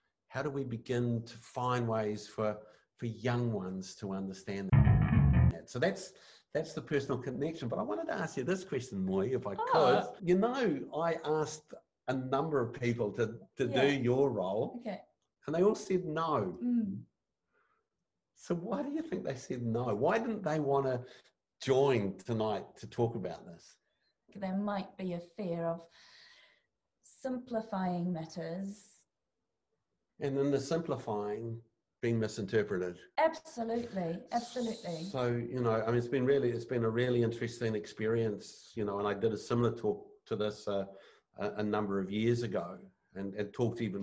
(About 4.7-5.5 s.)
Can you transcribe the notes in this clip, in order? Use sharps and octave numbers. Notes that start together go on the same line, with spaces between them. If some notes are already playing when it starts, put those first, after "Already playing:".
C#2 A2
G#1 G2 C3
D2 G2
C#2 F#2 A3
B1 E2 F3